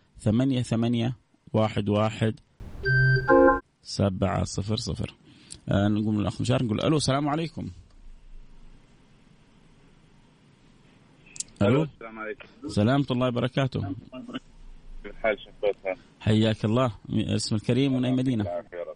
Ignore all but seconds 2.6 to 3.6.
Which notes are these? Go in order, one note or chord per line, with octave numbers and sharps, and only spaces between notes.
C3 G6
C#4 F4 A#4 C5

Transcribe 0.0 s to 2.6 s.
ثمانية ثمانية واحد واحد